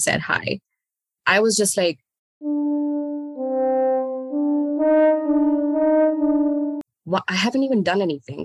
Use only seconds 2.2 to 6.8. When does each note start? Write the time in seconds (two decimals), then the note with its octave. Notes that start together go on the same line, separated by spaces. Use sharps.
2.44 D4
3.37 C4
4.31 D4
4.78 D#4
5.25 D4
5.73 D#4
6.19 D4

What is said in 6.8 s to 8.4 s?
well, I haven't even done anything.